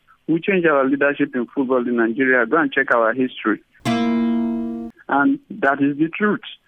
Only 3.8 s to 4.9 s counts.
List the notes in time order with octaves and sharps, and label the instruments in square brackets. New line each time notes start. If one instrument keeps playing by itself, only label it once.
[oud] A#3 E4 F4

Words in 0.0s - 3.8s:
we change our leadership in football in Nigeria. Go and check our history,